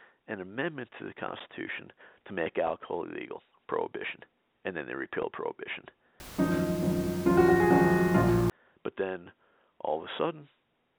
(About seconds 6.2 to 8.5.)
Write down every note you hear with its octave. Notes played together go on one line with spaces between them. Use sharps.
G#1 F#2 F3 D#4
G#1 F#2 F3
G#1 F#2 F3 F4
F#4
F#4
G#4
G#1 F#2 F3 F#4
A#1 A#2 F3 F4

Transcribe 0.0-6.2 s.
an amendment to the Constitution to make alcohol illegal, prohibition, and then they repealed prohibition.